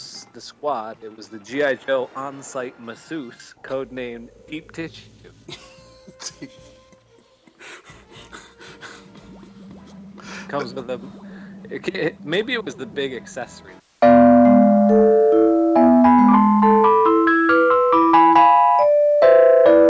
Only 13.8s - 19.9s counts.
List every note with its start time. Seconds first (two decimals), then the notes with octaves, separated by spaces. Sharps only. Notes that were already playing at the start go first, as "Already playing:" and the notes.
14.02 B3 D5 F5
14.45 G#3
14.89 A4
15.32 E4
15.76 B3 E5 G#5
16.04 G#5 B5
16.18 G#3
16.28 D6
16.33 A5 C6
16.62 A4 A5 C6
16.84 B5 D6
17.05 E4 C6 E6
17.27 E6 G#6
17.49 B4 D6 F6
17.70 C6 E6
17.92 E4 B5 D6
18.13 G#5 B5
18.35 F5 G#5 B5
18.79 D5
19.22 B4 C5 E5
19.66 E4 B4 D5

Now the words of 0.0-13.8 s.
the squad. It was the gi joe on-site masseuse codenamed deep tissue comes with a it, it, maybe it was the big accessory